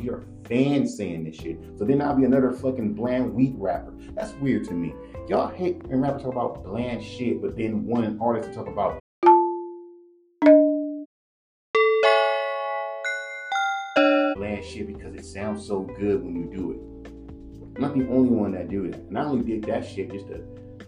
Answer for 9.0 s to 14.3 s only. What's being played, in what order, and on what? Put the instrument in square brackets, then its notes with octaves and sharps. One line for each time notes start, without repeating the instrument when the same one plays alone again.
[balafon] F4 A5
D4 D#5
[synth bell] A4
C#5 E5 G#5 C#6 B6
F#6 C7
G5 F6
D4 C#5 D#5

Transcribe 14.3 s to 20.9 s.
bland shit because it sounds so good when you do it. I'm not the only one that do that. And I only did that shit just to,